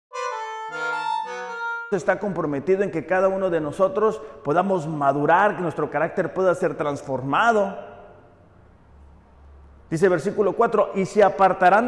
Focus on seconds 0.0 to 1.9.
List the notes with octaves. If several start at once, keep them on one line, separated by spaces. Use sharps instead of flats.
B4 C5 D5
A4
D#3 B3 F5
A5 A#5
F#3 B3
A#4